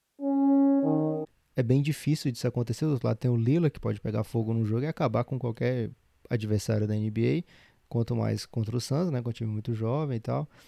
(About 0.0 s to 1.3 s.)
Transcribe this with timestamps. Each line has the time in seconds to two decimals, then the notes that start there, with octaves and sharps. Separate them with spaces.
0.21 C#4
0.83 D#3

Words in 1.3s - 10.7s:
É bem difícil disso acontecer. Lá tem o Lila que pode pegar fogo no jogo e acabar com qualquer adversário da NBA. Quanto mais contra o Suns, né? Com um time muito jovem e tal.